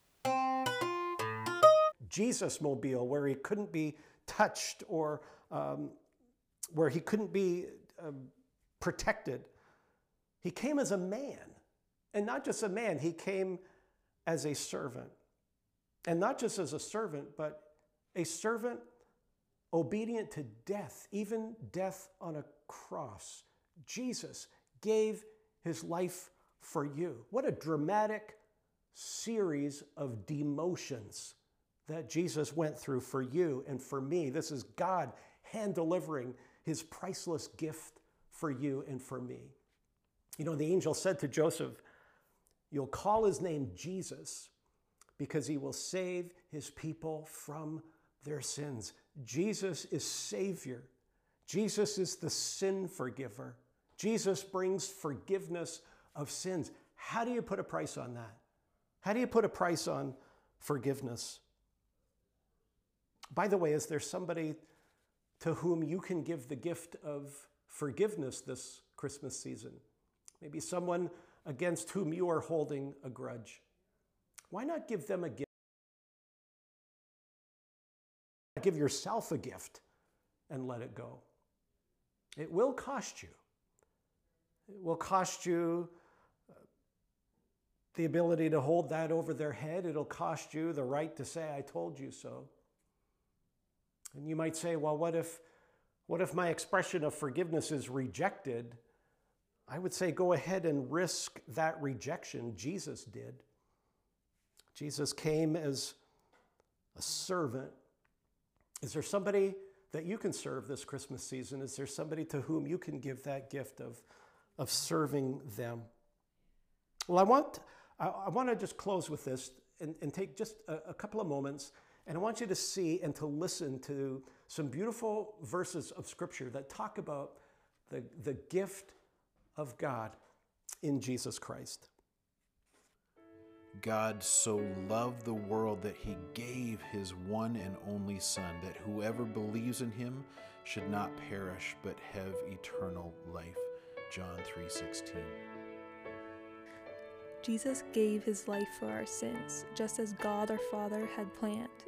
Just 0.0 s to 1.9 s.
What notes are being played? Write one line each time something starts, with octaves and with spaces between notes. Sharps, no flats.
C4
B4
F4
A2
F4
D#5